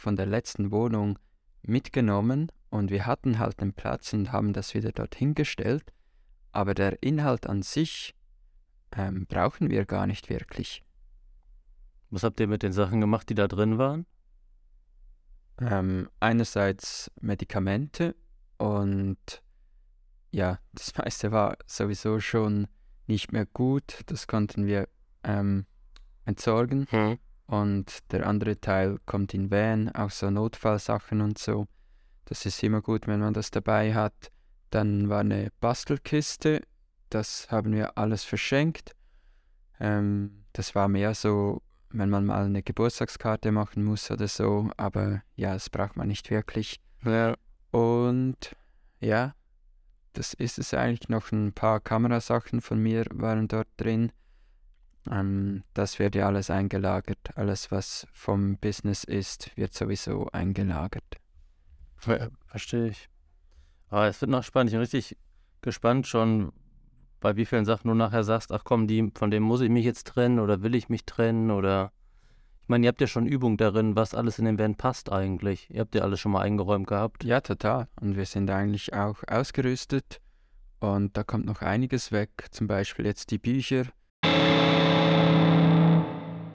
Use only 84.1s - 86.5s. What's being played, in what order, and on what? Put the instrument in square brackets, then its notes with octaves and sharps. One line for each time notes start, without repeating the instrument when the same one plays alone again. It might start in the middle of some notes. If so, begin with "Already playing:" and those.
[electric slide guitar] E3 C#4 D#4 A4 C5 C#5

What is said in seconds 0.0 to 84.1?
von der letzten Wohnung mitgenommen und wir hatten halt den Platz und haben das wieder dorthin gestellt, aber der Inhalt an sich ähm, brauchen wir gar nicht wirklich. Was habt ihr mit den Sachen gemacht, die da drin waren? Ähm, einerseits Medikamente und ja, das meiste war sowieso schon nicht mehr gut. Das konnten wir ähm, entsorgen. Hm. Und der andere Teil kommt in Van, auch so Notfallsachen und so. Das ist immer gut, wenn man das dabei hat. Dann war eine Bastelkiste, das haben wir alles verschenkt. Ähm, das war mehr so wenn man mal eine Geburtstagskarte machen muss oder so, aber ja, das braucht man nicht wirklich. Ja. Und ja, das ist es eigentlich. Noch ein paar Kamerasachen von mir waren dort drin. Ähm, das wird ja alles eingelagert. Alles, was vom Business ist, wird sowieso eingelagert. Ja, verstehe ich. Aber es wird noch spannend. Ich bin richtig gespannt schon, bei wie vielen Sachen du nachher sagst, ach komm, die, von dem muss ich mich jetzt trennen oder will ich mich trennen oder ich meine, ihr habt ja schon Übung darin, was alles in den Van passt eigentlich. Ihr habt ja alles schon mal eingeräumt gehabt. Ja, total. Und wir sind eigentlich auch ausgerüstet und da kommt noch einiges weg. Zum Beispiel jetzt die Bücher,